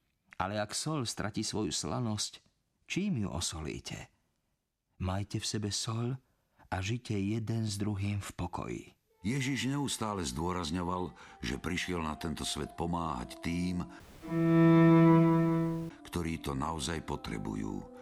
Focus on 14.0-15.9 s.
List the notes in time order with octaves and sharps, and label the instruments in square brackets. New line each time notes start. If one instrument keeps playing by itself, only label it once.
[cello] E3